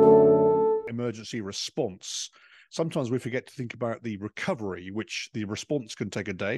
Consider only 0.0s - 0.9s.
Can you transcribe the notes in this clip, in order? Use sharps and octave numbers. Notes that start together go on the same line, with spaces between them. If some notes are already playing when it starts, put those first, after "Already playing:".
Already playing: F#2 D3 A3 A4
A4